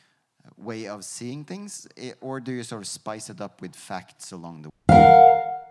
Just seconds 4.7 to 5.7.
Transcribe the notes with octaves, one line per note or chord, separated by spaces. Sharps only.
A#4 F5 F#5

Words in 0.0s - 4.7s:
way of seeing things, or do you sort of spice it up with facts along the